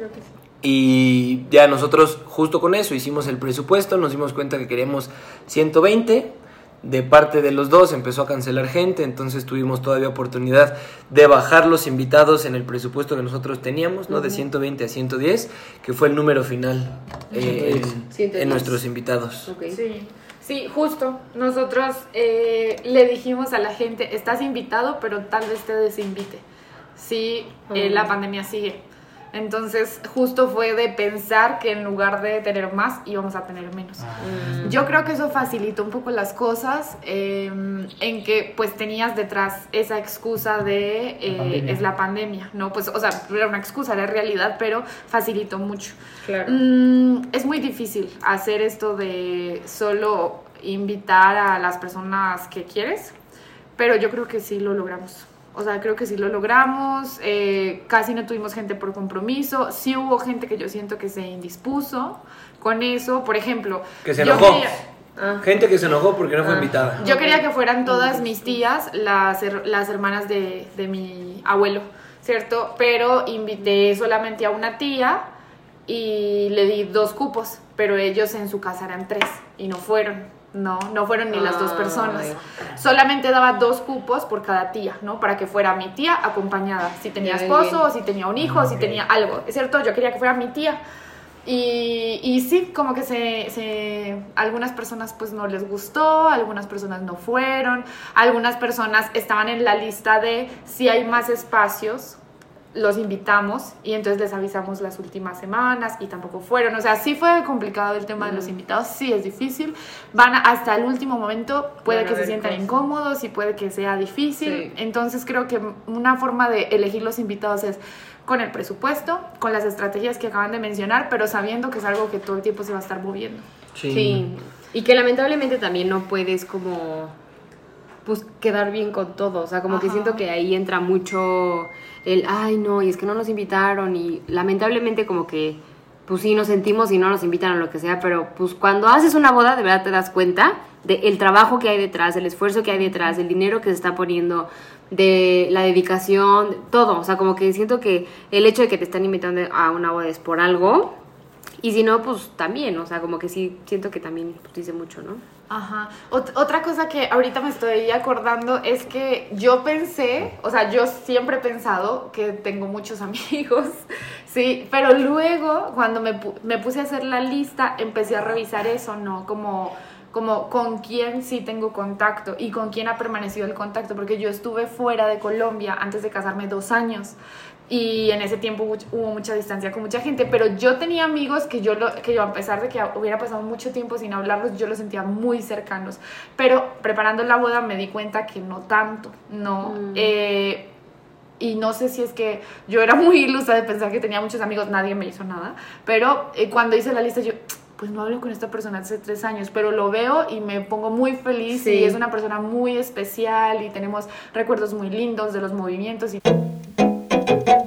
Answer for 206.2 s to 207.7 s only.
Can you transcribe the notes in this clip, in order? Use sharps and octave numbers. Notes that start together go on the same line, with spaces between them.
E3 F3 A3 A#3 B4 C#5
G#3 B3 C#4 E4
F#3 B3 C4 D4 E4 C5
F2 B2 G#4 B4 G5
A3 A#3 F#4 B4 C#5 F#5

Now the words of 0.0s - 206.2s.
Y ya nosotros justo con eso hicimos el presupuesto, nos dimos cuenta que queríamos 120. De parte de los dos empezó a cancelar gente, entonces tuvimos todavía oportunidad de bajar los invitados en el presupuesto que nosotros teníamos, ¿no? De 120 a 110, que fue el número final eh, en- 110. en nuestros invitados. Ok. Sí, sí, justo. Nosotros eh, le dijimos a la gente, estás invitado, pero tal vez te desinvite. Sí, eh, la pandemia sigue. Entonces, justo fue de pensar que en lugar de tener más, íbamos a tener menos. Yo creo que eso facilitó un poco las cosas eh, en que pues tenías detrás esa excusa de eh, es la pandemia, ¿no? Pues, o sea, era una excusa, era realidad, pero facilitó mucho. Claro. Mm, es muy difícil hacer esto de solo invitar a las personas que quieres, pero yo creo que sí lo logramos. O sea, creo que sí lo logramos. eh, casi no tuvimos gente por compromiso. Sí hubo gente que yo siento que se indispuso con eso. Por ejemplo, Que se yo enojó. quería- Ah. Gente que se enojó porque no fue invitada. yo quería que fueran todas mis tías, las, her- las hermanas de, de mi abuelo, ¿cierto? Pero invité solamente a una tía y le di dos cupos, pero ellos en su casa eran tres y no fueron. No, no fueron ni las dos personas. Solamente daba dos cupos por cada tía, ¿no? Para que fuera mi tía acompañada. Si tenía esposo, o si tenía un hijo, o si tenía algo. ¿Es cierto? Yo quería que fuera mi tía. Y, y sí, como que se, se- algunas personas pues no les gustó, algunas personas no fueron, algunas personas estaban en la lista de si hay más espacios, los invitamos y entonces les avisamos las últimas semanas y tampoco fueron. O sea, sí fue complicado el tema de los invitados, sí es difícil. Van a- hasta el último momento, puede Van que se sientan cosas. incómodos y puede que sea difícil. Sí. Entonces creo que una forma de elegir los invitados es con el presupuesto, con las estrategias que acaban de mencionar, pero sabiendo que es algo que todo el tiempo se va a estar moviendo. Sí. Y que lamentablemente también no puedes como pues quedar bien con todo, o sea, como que siento que ahí entra mucho el, ay no, y es que no nos invitaron y lamentablemente como que pues sí nos sentimos y no nos invitan a lo que sea, pero pues cuando haces una boda de verdad te das cuenta del trabajo que hay detrás, del esfuerzo que hay detrás, del dinero que se está poniendo, de la dedicación, todo, o sea, como que siento que el hecho de que te están invitando a una boda es por algo y si no, pues también, o sea, como que sí siento que también pues, dice mucho, ¿no? Ajá. Ot- otra cosa que ahorita me estoy acordando es que yo pensé, o sea, yo siempre he pensado que tengo muchos amigos, sí, pero luego cuando me, me puse a hacer la lista, empecé a revisar eso, ¿no? Como, como con quién sí tengo contacto y con quién ha permanecido el contacto, porque yo estuve fuera de Colombia antes de casarme dos años. Y en ese tiempo hubo- mucha distancia con mucha gente, pero yo tenía amigos que yo, lo- que yo a pesar de que hubiera pasado mucho tiempo sin hablarlos, yo los sentía muy cercanos. Pero preparando la boda me di cuenta que no tanto, no. Eh, y no sé si es que yo era muy ilusa de pensar que tenía muchos amigos, nadie me hizo nada. Pero eh, cuando hice la lista yo, pues no hablo con esta persona hace tres años, pero lo veo y me pongo muy feliz Sí. y es una persona muy especial y tenemos recuerdos muy lindos de los movimientos y